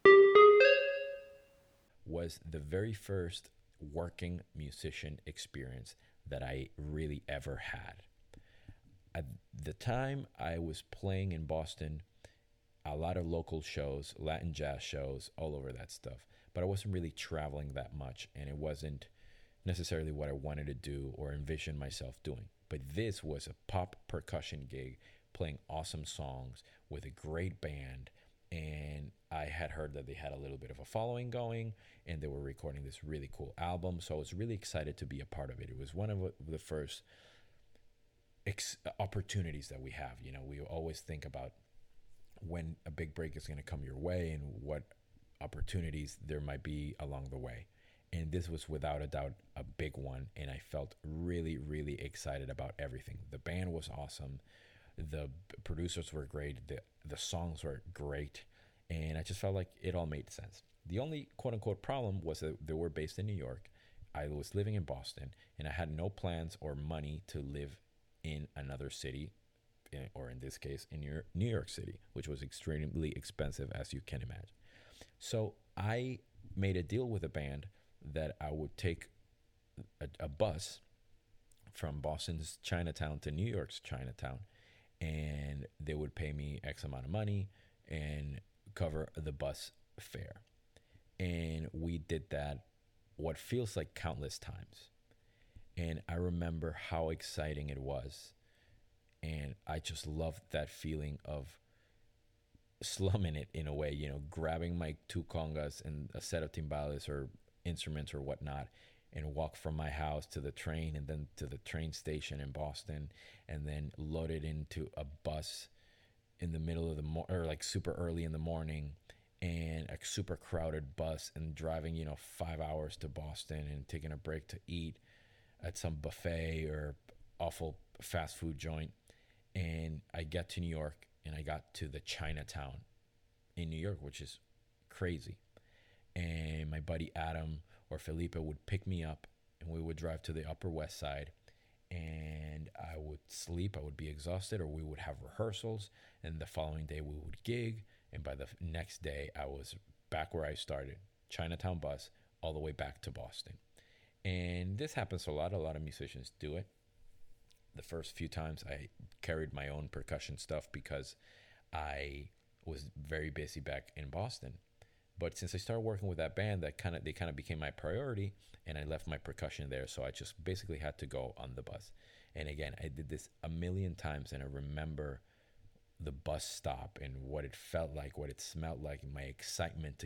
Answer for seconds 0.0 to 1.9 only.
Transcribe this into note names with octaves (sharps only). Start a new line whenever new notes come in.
G4
G#4
C5
C#5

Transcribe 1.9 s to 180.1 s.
was the very first working musician experience that I really ever had. At the time, I was playing in Boston a lot of local shows, Latin jazz shows, all over that stuff. But I wasn't really traveling that much, and it wasn't necessarily what I wanted to do or envision myself doing. But this was a pop percussion gig, playing awesome songs with a great band. And I had heard that they had a little bit of a following going and they were recording this really cool album. So I was really excited to be a part of it. It was one of the first ex- opportunities that we have. You know, we always think about when a big break is going to come your way and what opportunities there might be along the way and this was without a doubt a big one and i felt really really excited about everything the band was awesome the producers were great the the songs were great and i just felt like it all made sense. The only quote unquote problem was that they were based in new york. I was living in boston and i had no plans or money to live in another city eh, or in this case in new york city which was extremely expensive as you can imagine. So i made a deal with a band that I would take a, a bus from Boston's Chinatown to New York's Chinatown, and they would pay me X amount of money and cover the bus fare. And we did that what feels like countless times. And I remember how exciting it was. And I just loved that feeling of slumming it in a way, you know, grabbing my two congas and a set of timbales or instruments or whatnot and walk from my house to the train and then to the train station in Boston and then load it into a bus in the middle of the mo- or like super early in the morning and a super crowded bus and driving, you know, 5 hours to Boston and taking a break to eat at some buffet or awful fast food joint and I get to New York and I got to the Chinatown in New York, which is crazy. And my buddy Adam or Felipe would pick me up and we would drive to the Upper West Side and I would sleep. I would be exhausted, or we would have rehearsals. And the following day, we would gig. And by the next day, I was back where I started Chinatown bus, all the way back to Boston. And this happens a lot. A lot of musicians do it. The first few times, I carried my own percussion stuff because I was very busy back in Boston. But since I started working with that band, that kind of they kind of became my priority, and I left my percussion there. So I just basically had to go on the bus. And again, I did this a million times, and I remember the bus stop and what it felt like, what it smelled like, my excitement to